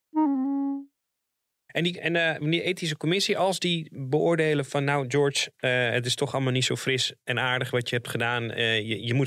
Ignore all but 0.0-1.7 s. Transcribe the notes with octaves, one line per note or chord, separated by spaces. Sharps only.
D#4
C#4
C4
C#4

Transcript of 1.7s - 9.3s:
En die, en eh, die ethische commissie, als die beoordelen van nou George, eh, het is toch allemaal niet zo fris en aardig wat je hebt gedaan, je, je moet